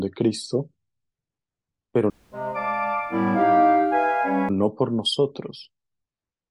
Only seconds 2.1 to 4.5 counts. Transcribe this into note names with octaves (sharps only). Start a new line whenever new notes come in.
C3 G#3
D5 F5 A5 D6
F#2 A2 G3 B3 E4
D#4 G4 F5
B4 E5 F5 G#5
G3 C#4 C#5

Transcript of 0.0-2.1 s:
de Cristo, pero